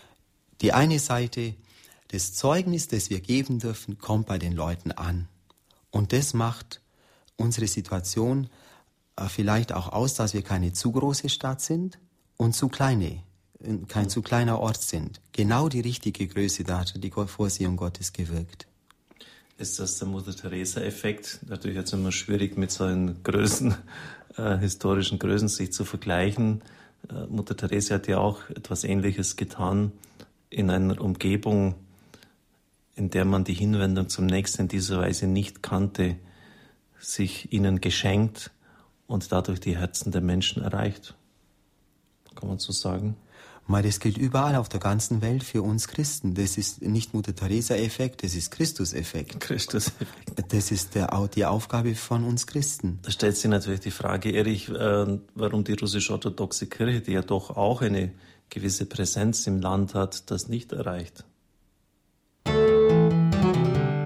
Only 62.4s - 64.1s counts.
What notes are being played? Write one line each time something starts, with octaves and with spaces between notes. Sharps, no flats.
D2 A3 A4
D2
E3
E3
D2 G3 G4
F#3 F#4
C3 E3 E4
G3
D3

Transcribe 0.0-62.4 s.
Die eine Seite, das Zeugnis, das wir geben dürfen, kommt bei den Leuten an. Und das macht unsere Situation vielleicht auch aus, dass wir keine zu große Stadt sind und zu kleine, äh, kein zu kleiner Ort sind. Genau die richtige Größe, da hat die Vorsehung Gottes gewirkt. Ist das der Mutter Teresa-Effekt? Natürlich jetzt immer schwierig mit solchen Größen, äh, historischen Größen sich zu vergleichen. Äh, Mutter Teresa hat ja auch etwas Ähnliches getan in einer Umgebung, in der man die Hinwendung zum Nächsten in dieser Weise nicht kannte, sich ihnen geschenkt und dadurch die Herzen der Menschen erreicht. Kann man so sagen? Mal, das gilt überall auf der ganzen Welt für uns Christen. Das ist nicht Mutter Teresa-Effekt, das ist Christus-Effekt. Christus-Effekt. Das ist der, die Aufgabe von uns Christen. Da stellt sich natürlich die Frage, Erich, äh, warum die russisch-orthodoxe Kirche, die ja doch auch eine gewisse Präsenz im Land hat, das nicht erreicht.